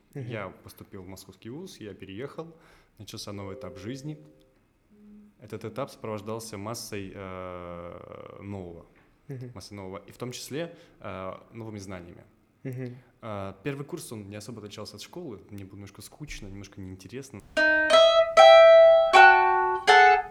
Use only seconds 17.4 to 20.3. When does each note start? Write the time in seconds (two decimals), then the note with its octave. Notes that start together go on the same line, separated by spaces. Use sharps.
17.57 D#4
17.90 D#5 E5
18.37 E5 G5
19.13 F#4 G5 A5 F#6
19.87 G#4 A4 F#5 A5